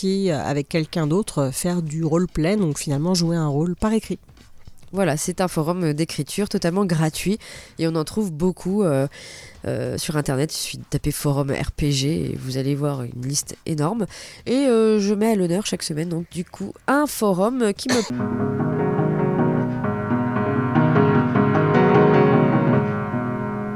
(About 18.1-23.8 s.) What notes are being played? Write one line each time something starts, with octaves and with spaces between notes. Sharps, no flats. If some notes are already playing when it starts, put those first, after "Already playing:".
Already playing: B2
G#2
B2
G#2 C#3
B2 D#3
G#3
C#3 F#3
D#3 G#3
C#3 F#3
B2 D#3
B2
G#2
B2
G#2
C#3
B2
B2 D#3
G#2 C#3
B2
G#2 C#3
D#3 G#3
F#3 B3
F#3
D#3 G#3
C#3 F#3
B2 D#3
B2 D#3
B2
G#2
B2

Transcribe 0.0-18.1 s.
euh, avec quelqu'un d'autre euh, faire du roleplay, donc finalement jouer un rôle par écrit. Voilà, c'est un forum d'écriture totalement gratuit et on en trouve beaucoup euh, euh, sur internet. Il suffit de taper forum RPG et vous allez voir une liste énorme. Et euh, je mets à l'honneur chaque semaine, donc du coup, un forum qui me